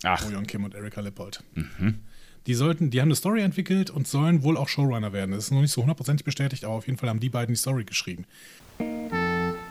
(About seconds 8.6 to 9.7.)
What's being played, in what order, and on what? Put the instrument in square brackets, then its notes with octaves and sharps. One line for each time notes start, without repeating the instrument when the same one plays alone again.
[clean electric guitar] A#3 D#4
[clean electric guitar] F2 [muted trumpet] A4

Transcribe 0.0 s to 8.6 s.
Ach. Orion Kim und Erika Lippold. Die sollten, die haben eine Story entwickelt und sollen wohl auch Showrunner werden. Das ist noch nicht so hundertprozentig bestätigt, aber auf jeden Fall haben die beiden die Story geschrieben.